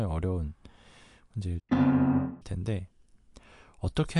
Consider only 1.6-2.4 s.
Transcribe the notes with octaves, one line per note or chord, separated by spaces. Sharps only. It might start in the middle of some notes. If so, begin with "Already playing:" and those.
F#1 F2 B3 C4